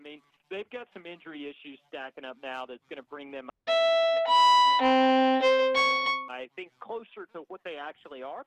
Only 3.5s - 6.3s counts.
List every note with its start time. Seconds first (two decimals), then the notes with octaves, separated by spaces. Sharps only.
3.68 E5
4.28 B5
4.82 C4
5.42 C5
5.75 C#6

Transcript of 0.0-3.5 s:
I mean, they've got some injury issues stacking up now that's going to bring them,